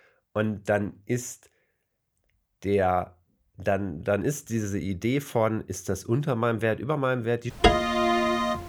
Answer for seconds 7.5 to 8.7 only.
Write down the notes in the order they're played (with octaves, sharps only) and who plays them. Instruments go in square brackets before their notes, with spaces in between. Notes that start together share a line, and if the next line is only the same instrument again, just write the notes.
[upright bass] A#3 [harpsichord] E4 G#4 F5 [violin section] F4 [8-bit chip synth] D#5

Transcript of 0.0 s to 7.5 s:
Und dann ist der dann, dann ist diese Idee von, ist das unter meinem Wert, über meinem Wert, die